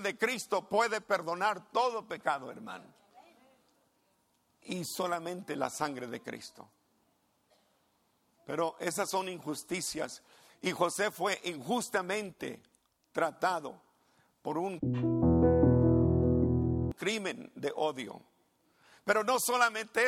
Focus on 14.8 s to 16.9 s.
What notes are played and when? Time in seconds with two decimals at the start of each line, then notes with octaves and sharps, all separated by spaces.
14.83 B2
15.03 E4
15.22 E2
15.42 B3
15.63 B2
15.83 E4
16.03 E2
16.22 B3
16.43 B2
16.62 E4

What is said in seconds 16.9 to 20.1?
crimen de odio. Pero no solamente